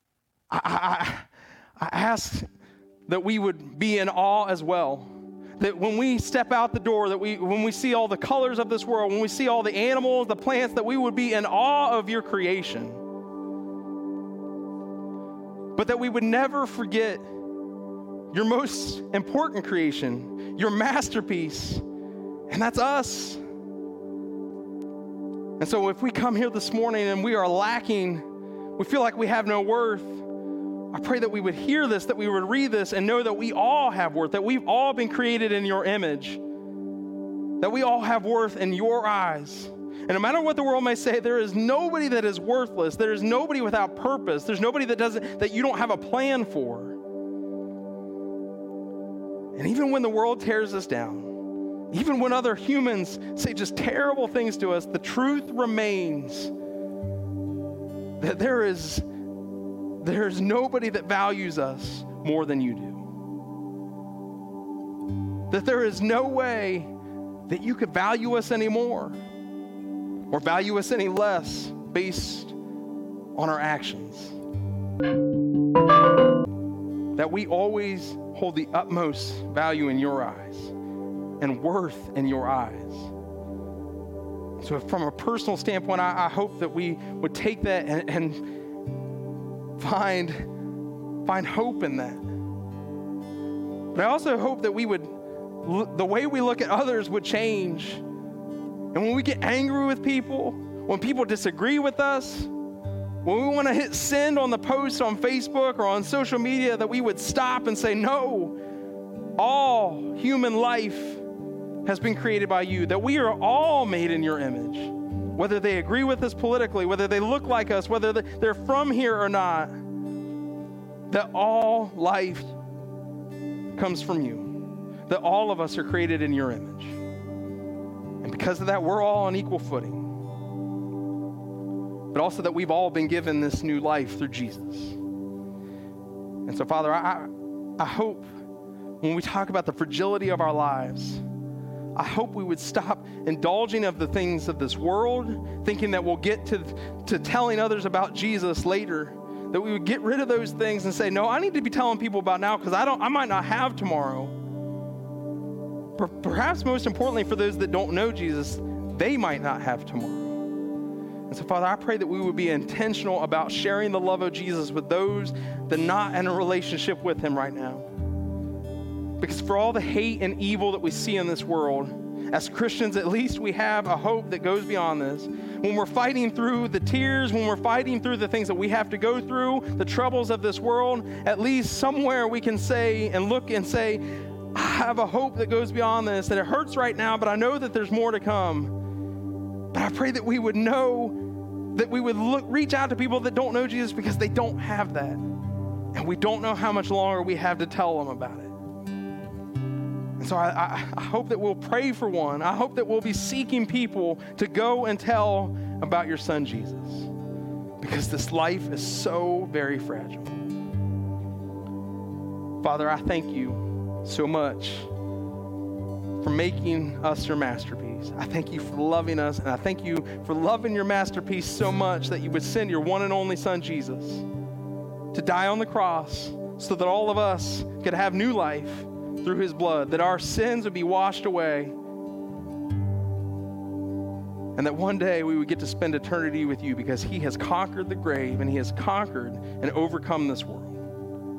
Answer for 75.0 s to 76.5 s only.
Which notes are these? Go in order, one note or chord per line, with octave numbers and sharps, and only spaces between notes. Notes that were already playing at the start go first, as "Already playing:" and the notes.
Already playing: D3 C5
D3
D3
D3
E3 B4 B5
D5 D6
D4
C5 C6
B3 C5 C6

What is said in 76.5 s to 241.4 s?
That we always hold the utmost value in your eyes and worth in your eyes. So, from a personal standpoint, I, I hope that we would take that and, and find find hope in that. But I also hope that we would, the way we look at others would change. And when we get angry with people, when people disagree with us, when we want to hit send on the post on Facebook or on social media, that we would stop and say, No, all human life has been created by you, that we are all made in your image. Whether they agree with us politically, whether they look like us, whether they're from here or not that all life comes from you, that all of us are created in your image. And because of that, we're all on equal footing. But also that we've all been given this new life through Jesus. And so, Father, I, I hope when we talk about the fragility of our lives, I hope we would stop indulging of the things of this world, thinking that we'll get to, to telling others about Jesus later that we would get rid of those things and say, no, I need to be telling people about now because I don't I might not have tomorrow. Perhaps most importantly for those that don't know Jesus, they might not have tomorrow. And so, Father, I pray that we would be intentional about sharing the love of Jesus with those that are not in a relationship with Him right now. Because for all the hate and evil that we see in this world, as Christians, at least we have a hope that goes beyond this. When we're fighting through the tears, when we're fighting through the things that we have to go through, the troubles of this world, at least somewhere we can say and look and say, I have a hope that goes beyond this, that it hurts right now, but I know that there's more to come. But I pray that we would know, that we would look, reach out to people that don't know Jesus because they don't have that. And we don't know how much longer we have to tell them about it. And so I, I, hope that we'll pray for one. I hope that we'll be seeking people to go and tell about your son, Jesus, because this life is so very fragile. Father, I thank you so much for making us your masterpiece. I thank you for loving us, and I thank you for loving your masterpiece so much that you would send your one and only son, Jesus, to die on the cross so that all of us could have new life through his blood, that our sins would be washed away, and that one day we would get to spend eternity with you because he has conquered the grave and he has conquered and overcome this world.